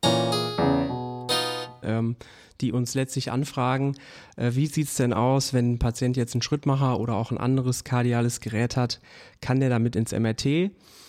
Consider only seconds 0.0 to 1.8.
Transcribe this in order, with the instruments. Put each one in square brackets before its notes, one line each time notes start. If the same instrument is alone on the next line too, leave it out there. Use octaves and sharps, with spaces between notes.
[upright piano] A#2 E3 [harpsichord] C#4 A#5
[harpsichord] G#4
[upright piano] E2 C#3
B2
[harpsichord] B3 D#4 F4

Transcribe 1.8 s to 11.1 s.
ähm, die uns letztlich anfragen, äh, wie sieht's denn aus, wenn ein Patient jetzt einen Schrittmacher oder auch ein anderes kardiales Gerät hat, kann der damit ins MRT?